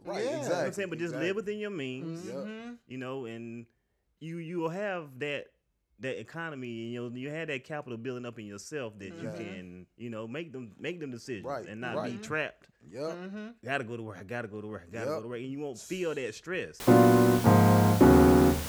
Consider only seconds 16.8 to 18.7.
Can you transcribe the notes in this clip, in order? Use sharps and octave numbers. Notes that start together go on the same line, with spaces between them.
A#2 F#3 B3 D4 F4
G#2 F3 A#3
D#2 C#3 F#3 B3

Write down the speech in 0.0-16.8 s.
Right, Yeah. You You know know exactly. what I'm saying, but just exactly. live within your means. Mm-hmm. Yep. You know, and you you will have that that economy and you know you have that capital building up in yourself that you can you know make them make them decisions Right, and not right. be trapped. Yep. Gotta go to work. I gotta go to work. I gotta Yep. go to work, and you won't feel that stress.